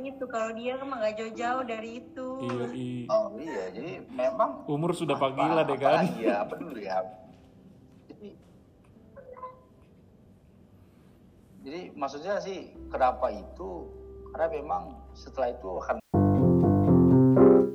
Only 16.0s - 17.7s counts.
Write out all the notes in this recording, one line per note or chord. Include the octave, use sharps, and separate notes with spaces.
G1
F2 C3
G1
F2 C3
C3
G3 C4 F4 G#4